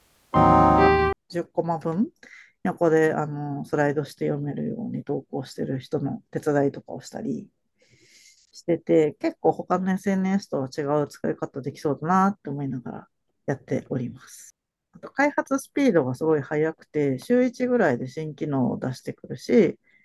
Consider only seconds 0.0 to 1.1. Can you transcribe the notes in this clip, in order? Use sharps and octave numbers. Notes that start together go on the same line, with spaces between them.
A1 D#2 F#3 C4 D#4 C6
G4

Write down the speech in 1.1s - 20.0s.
10コマ分、横であのスライドして読めるように投稿してる人の手伝いとかをしたり してて、結構他の SNS とは違う使い方できそうだなって思いながら やっております。あと開発スピードがすごい速くて、週1ぐらいで新機能を出してくるし、